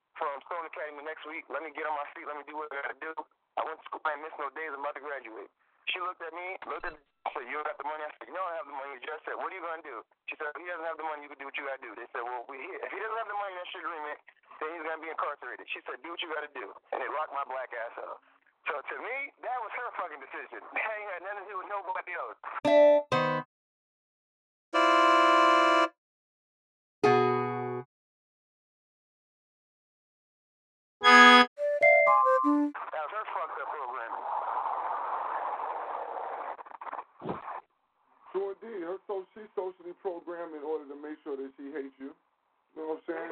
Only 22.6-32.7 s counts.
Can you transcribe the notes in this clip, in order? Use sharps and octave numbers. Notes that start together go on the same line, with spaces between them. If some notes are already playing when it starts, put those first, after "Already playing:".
D4 E5
D#3 B3 C5
E4 F4 C5 D5
B2 F#4 G#4
B3 G#4 G#6
D5
D5 E5 F5 C7
G#5 C6 D6
C5
D4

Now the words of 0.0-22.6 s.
from Stone Academy next week. Let me get on my feet. Let me do what I gotta do. I went to school. I missed no days. I'm about to graduate. She looked at me, looked at said, you don't got the money? I said, you don't have the money. You just said, what are you going to do? She said, if he doesn't have the money, you can do what you got to do. They said, well, we, here. if he doesn't have the money, that's your agreement, then he's going to be incarcerated. She said, do what you got to do. And they locked my black ass up. So to me, that was her fucking decision. That ain't had nothing to do with nobody else.